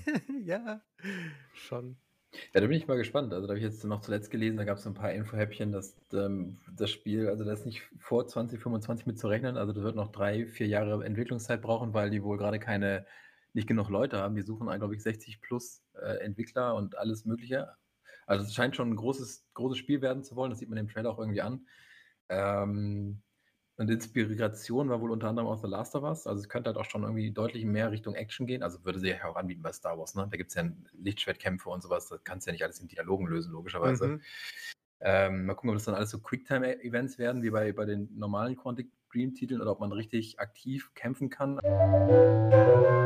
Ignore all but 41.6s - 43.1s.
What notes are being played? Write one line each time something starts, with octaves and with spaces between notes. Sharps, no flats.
G2 D5
E5
D5
A2 B4
A2 C5
B2 B4
B2 C5